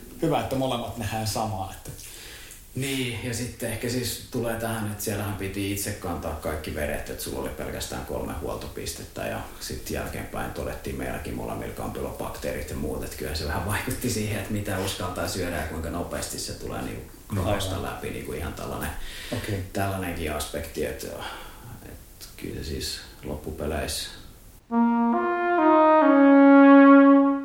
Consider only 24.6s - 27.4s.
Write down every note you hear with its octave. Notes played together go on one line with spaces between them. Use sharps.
A#3
F4
D#4
C#4